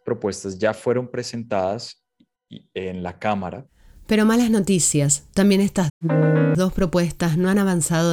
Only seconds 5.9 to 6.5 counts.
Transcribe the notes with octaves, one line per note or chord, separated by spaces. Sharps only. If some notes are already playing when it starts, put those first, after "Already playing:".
E3
D#3 C4 D4
C4 D4
B3 C#4